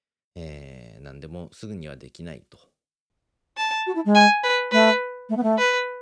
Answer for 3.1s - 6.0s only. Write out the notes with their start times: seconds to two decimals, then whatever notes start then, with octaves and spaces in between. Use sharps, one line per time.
3.57 A5
3.86 F#4
3.95 E4
4.05 G#3
4.15 G#5
4.43 B4
4.72 A3 B4
5.29 A3
5.37 B3
5.43 A3
5.58 B4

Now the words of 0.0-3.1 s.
えー、何でもすぐにはできないと